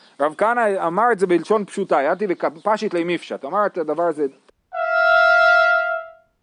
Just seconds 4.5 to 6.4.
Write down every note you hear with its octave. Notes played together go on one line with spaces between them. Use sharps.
E5 F5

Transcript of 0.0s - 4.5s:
רב כהנא אמר את זה בלשון פשוטה, יתיב וכפשית למפשט, אמר את הדבר הזה, את